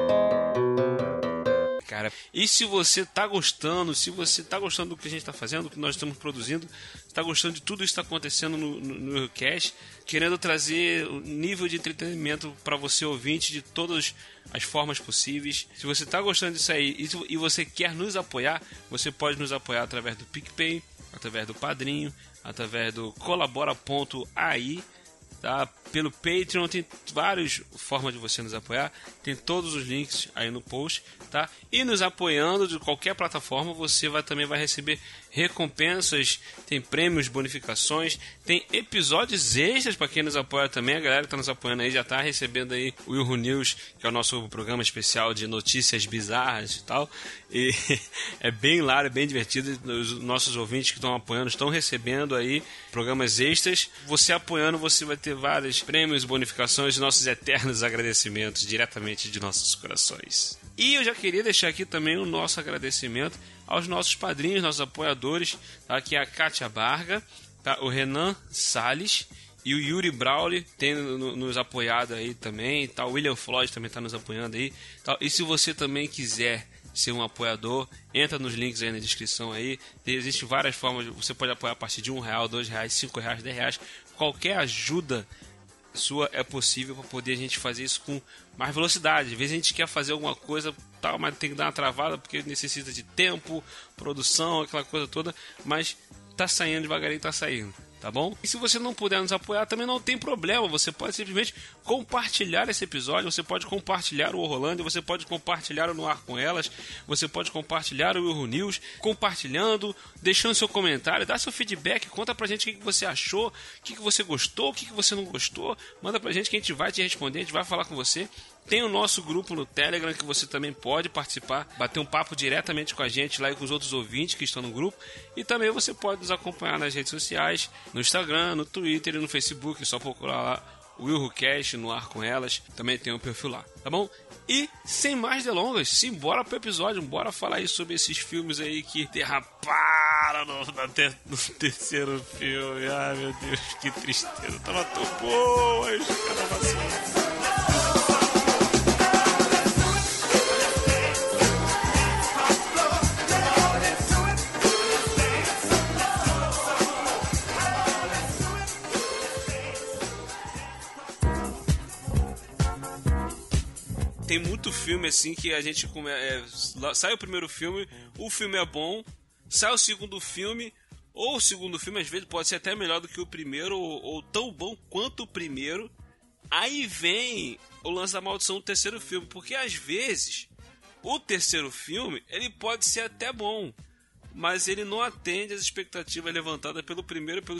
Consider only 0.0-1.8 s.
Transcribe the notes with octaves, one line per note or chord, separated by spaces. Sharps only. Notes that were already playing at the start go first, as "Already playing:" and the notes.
Already playing: E2 C5
G#3
E2
B2
C3
E2
E2
E2 C5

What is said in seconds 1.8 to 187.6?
cara. E se você tá gostando, se você tá gostando do que a gente tá fazendo, do que nós estamos produzindo, está gostando de tudo isso que está acontecendo no, no, no querendo trazer o nível de entretenimento para você ouvinte de todas as formas possíveis. Se você está gostando disso aí e, e você quer nos apoiar, você pode nos apoiar através do PicPay, através do Padrinho, através do colabora.ai, tá? Pelo Patreon tem várias formas de você nos apoiar, tem todos os links aí no post, tá? E nos apoiando de qualquer plataforma, você vai também vai receber recompensas, tem prêmios, bonificações, tem episódios extras para quem nos apoia também. A galera que tá nos apoiando aí já tá recebendo aí o Will News, que é o nosso programa especial de notícias bizarras e tal. E é bem lá, é bem divertido. Os nossos ouvintes que estão apoiando estão recebendo aí programas extras. Você apoiando, você vai ter vários prêmios, bonificações e nossos eternos agradecimentos diretamente de nossos corações. E eu já queria deixar aqui também o nosso agradecimento aos nossos padrinhos, nossos apoiadores, tá? que é a Kátia Barga, tá? o Renan Sales e o Yuri Brawley tem nos apoiado aí também, tá? o William Floyd também está nos apoiando aí. Tá? E se você também quiser ser um apoiador, entra nos links aí na descrição aí. Existem várias formas, você pode apoiar a partir de um real, dois reais, cinco reais, dez reais. Qualquer ajuda sua é possível para poder a gente fazer isso com mais velocidade. Às vezes a gente quer fazer alguma coisa, tal, mas tem que dar uma travada porque necessita de tempo, produção, aquela coisa toda, mas tá saindo devagarinho, tá saindo tá bom? E se você não puder nos apoiar, também não tem problema. Você pode simplesmente compartilhar esse episódio, você pode compartilhar o Rolândia, você pode compartilhar o No Ar com Elas, você pode compartilhar o Euro News, compartilhando, deixando seu comentário, dá seu feedback, conta pra gente o que você achou, o que você gostou, o que você não gostou, manda pra gente que a gente vai te responder, a gente vai falar com você. Tem o nosso grupo no Telegram que você também pode participar, bater um papo diretamente com a gente lá e com os outros ouvintes que estão no grupo. E também você pode nos acompanhar nas redes sociais, no Instagram, no Twitter e no Facebook. É só procurar lá o Will Cash no ar com elas. Também tem um perfil lá, tá bom? E sem mais delongas, simbora pro episódio, bora falar aí sobre esses filmes aí que derraparam no, no terceiro filme. Ai meu Deus, que tristeza, tava tão boa, caramba assim. Tem muito filme assim que a gente come, é, sai o primeiro filme, o filme é bom, sai o segundo filme, ou o segundo filme às vezes pode ser até melhor do que o primeiro, ou, ou tão bom quanto o primeiro. Aí vem o lance da maldição do terceiro filme, porque às vezes o terceiro filme ele pode ser até bom, mas ele não atende às expectativas levantadas pelo primeiro e pelo